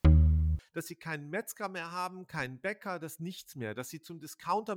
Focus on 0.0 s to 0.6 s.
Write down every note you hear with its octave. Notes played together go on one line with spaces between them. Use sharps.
D#2